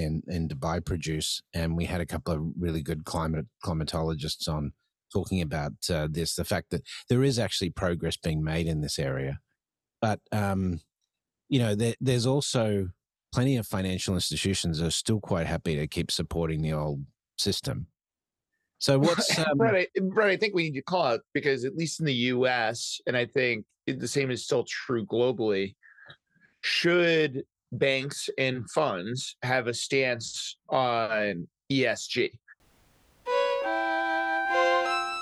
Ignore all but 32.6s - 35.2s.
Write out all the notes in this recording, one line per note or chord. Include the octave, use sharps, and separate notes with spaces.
B4 C#5
E4 G5
F4 C5
E6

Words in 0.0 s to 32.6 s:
in, in Dubai produce, and we had a couple of really good climate climatologists on talking about uh, this. The fact that there is actually progress being made in this area, but um, you know, there, there's also plenty of financial institutions are still quite happy to keep supporting the old system. So what's um, Brett, I, Brett, I think we need to call out because at least in the U.S. and I think the same is still true globally. Should banks and funds have a stance on ESG?